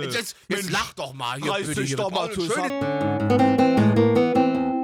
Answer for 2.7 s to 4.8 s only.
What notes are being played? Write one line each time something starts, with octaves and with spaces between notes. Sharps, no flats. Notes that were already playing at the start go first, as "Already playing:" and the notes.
Already playing: C#4
D3
G#2
G#2
B3
E3 C4
E3 C4
A2 G#3
A2 A#3
E3 B3
E3 C4
E2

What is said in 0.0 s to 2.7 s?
Jetzt, jetzt, jetzt lach doch mal hier. Reiß dich doch mal zusammen.